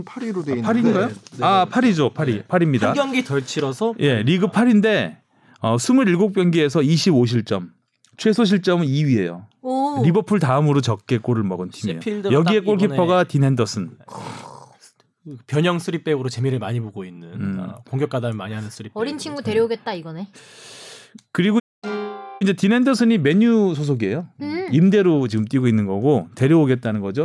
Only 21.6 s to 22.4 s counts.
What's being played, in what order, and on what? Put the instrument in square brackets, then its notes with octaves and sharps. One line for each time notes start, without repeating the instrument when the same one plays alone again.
[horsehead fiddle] G#3 [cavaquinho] E4 G4 C5 F5